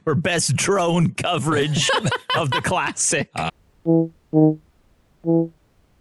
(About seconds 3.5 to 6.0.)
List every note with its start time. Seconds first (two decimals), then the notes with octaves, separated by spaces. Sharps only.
3.86 E3
4.33 D#3
5.26 E3